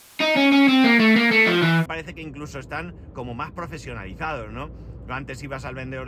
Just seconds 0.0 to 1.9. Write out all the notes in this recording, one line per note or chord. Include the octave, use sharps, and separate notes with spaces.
D#4
C#4
C#4
C4
A#3
A3
A#3
A3
F3
E3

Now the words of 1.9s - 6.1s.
parece que incluso están como más profesionalizados, ¿no? Antes ibas al vendedor